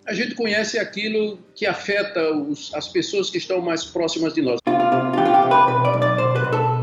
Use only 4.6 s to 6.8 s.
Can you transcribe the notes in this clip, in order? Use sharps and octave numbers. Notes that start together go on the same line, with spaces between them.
C3 F4
F4
C3 F4
F4
E3 G4
F4
G4
C3
B4
B2 B4
D5
B1
D5
B2 C5
B4
B2
A4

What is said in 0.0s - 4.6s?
A gente conhece aquilo que afeta os, as pessoas que estão mais próximas de nós.